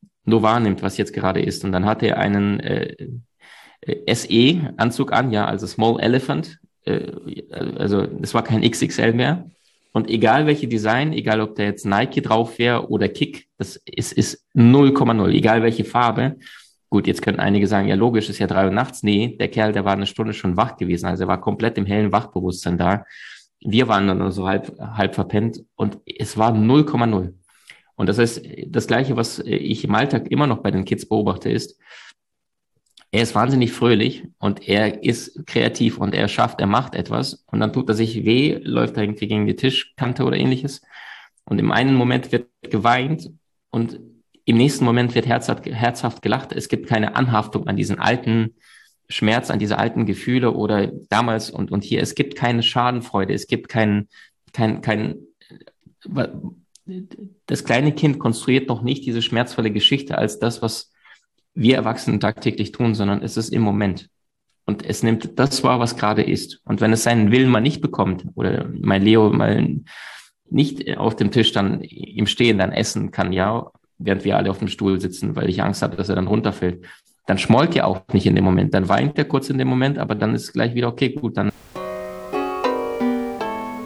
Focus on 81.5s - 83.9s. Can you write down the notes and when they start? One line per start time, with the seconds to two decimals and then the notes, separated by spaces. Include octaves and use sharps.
81.75 F#3 C5 D#5
82.33 C#4 F#4 G#4
82.64 C4 D#4 A#4 B4 D5
83.00 B3 G4
83.41 G#3 E4 A4 C#5